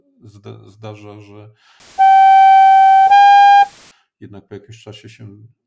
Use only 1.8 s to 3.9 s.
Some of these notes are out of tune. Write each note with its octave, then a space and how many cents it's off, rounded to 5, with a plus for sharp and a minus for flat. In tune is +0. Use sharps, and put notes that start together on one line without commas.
G5 -25
G5 +45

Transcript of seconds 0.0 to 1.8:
zda, zdarza, że